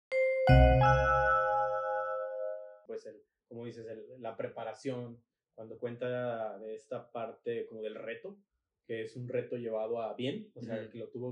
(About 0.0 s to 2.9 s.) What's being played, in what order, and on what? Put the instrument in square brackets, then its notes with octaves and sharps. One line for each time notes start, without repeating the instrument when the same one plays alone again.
[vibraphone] C5
[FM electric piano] B1 C3 F#5 [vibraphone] C5 D#5
[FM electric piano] G#5 E6 F#6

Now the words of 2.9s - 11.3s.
pues, el, como dices, el, la preparación, cuando cuenta de esta parte como del reto, que es un reto llevado a bien, o sea, el que lo tuvo,